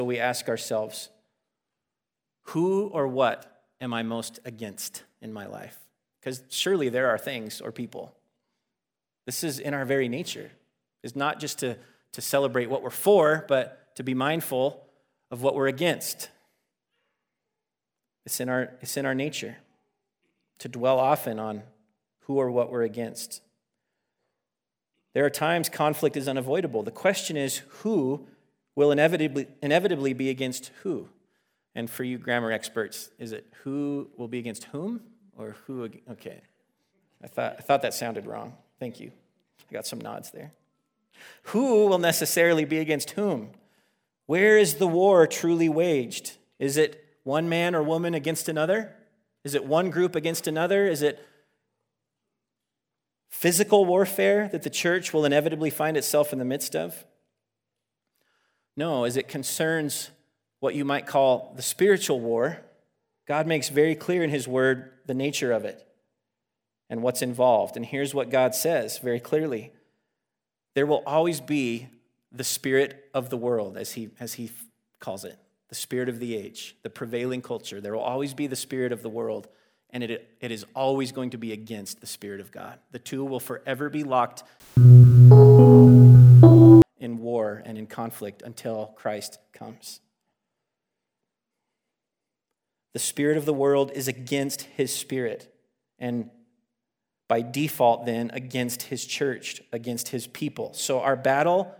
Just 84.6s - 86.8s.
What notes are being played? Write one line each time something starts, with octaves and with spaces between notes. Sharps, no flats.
B2
B2
G#4
B3
B2
B2
E4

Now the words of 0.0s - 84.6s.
we ask ourselves who or what am I most against in my life? Because surely there are things or people. This is in our very nature. It's not just to, to celebrate what we're for, but to be mindful of what we're against. It's in our, it's in our nature to dwell often on who or what we're against. There are times conflict is unavoidable. The question is who will inevitably, inevitably be against who? And for you grammar experts, is it who will be against whom or who? Okay. I thought, I thought that sounded wrong. Thank you. I got some nods there. Who will necessarily be against whom? Where is the war truly waged? Is it one man or woman against another? Is it one group against another? Is it physical warfare that the church will inevitably find itself in the midst of? No, as it concerns what you might call the spiritual war, God makes very clear in His Word the nature of it and what's involved. And here's what God says very clearly there will always be the spirit of the world, as he, as he calls it, the spirit of the age, the prevailing culture. There will always be the spirit of the world, and it, it is always going to be against the spirit of God. The two will forever be locked